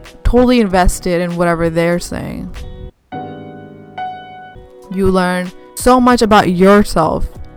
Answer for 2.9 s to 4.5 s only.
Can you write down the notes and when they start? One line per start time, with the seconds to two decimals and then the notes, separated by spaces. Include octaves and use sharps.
3.12 G#1 G2 D#3 G#3 B3 F#5
3.98 F#5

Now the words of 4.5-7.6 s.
You learn so much about yourself